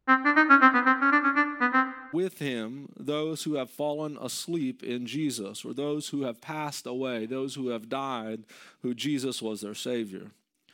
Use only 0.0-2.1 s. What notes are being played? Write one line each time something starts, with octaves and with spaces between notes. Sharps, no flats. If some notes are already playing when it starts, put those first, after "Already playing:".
C4
D4
D#4
C#4
C4
B3
C4
C#4
D4
C#4
D4
B3
C4